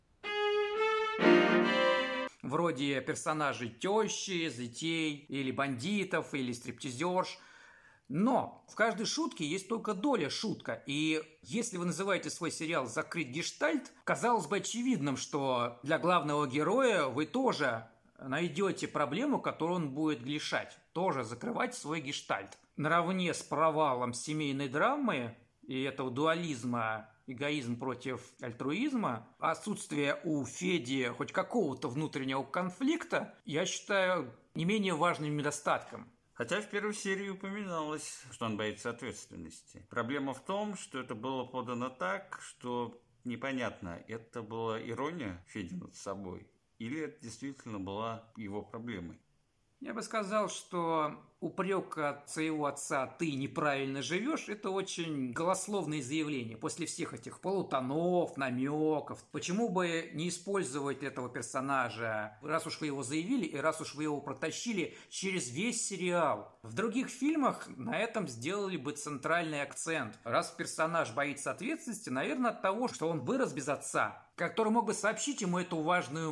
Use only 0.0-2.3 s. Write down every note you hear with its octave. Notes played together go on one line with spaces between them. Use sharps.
G#4
A4
F3 G3 A#3 D4 D#4 F4
C4 C5 D5 B5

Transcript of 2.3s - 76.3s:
вроде персонажей тещи, детей, или бандитов, или стриптизерш– но в каждой шутке есть только доля шутка. И если вы называете свой сериал «Закрыть гештальт», казалось бы очевидным, что для главного героя вы тоже найдете проблему, которую он будет глишать. Тоже закрывать свой гештальт. Наравне с провалом семейной драмы и этого дуализма эгоизм против альтруизма, отсутствие у Феди хоть какого-то внутреннего конфликта, я считаю не менее важным недостатком. Хотя в первой серии упоминалось, что он боится ответственности. Проблема в том, что это было подано так, что непонятно, это была ирония Феди над собой или это действительно была его проблемой. Я бы сказал, что упрек от своего отца «ты неправильно живешь»– это очень голословное заявление после всех этих полутонов, намеков. Почему бы не использовать этого персонажа, раз уж вы его заявили и раз уж вы его протащили через весь сериал? В других фильмах на этом сделали бы центральный акцент. Раз персонаж боится ответственности, наверное, от того, что он вырос без отца, который мог бы сообщить ему эту важную